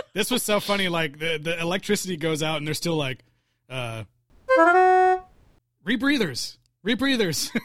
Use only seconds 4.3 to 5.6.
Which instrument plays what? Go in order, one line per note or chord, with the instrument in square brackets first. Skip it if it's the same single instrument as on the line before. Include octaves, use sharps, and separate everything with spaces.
[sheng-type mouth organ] C5
E4
F4
F#4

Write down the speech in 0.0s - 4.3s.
This was so funny. Like the, the electricity goes out and they're still like, uh,